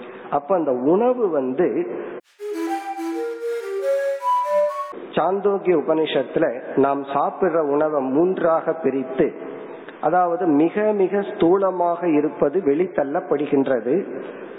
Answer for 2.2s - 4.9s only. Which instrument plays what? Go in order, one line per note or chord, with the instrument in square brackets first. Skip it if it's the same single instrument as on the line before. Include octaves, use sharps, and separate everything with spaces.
[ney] G#4
E4
G5
E4
A#4
A#4
G4
C#5
B5
D5
C#6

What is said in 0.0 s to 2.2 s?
அப்ப அந்த உணவு வந்து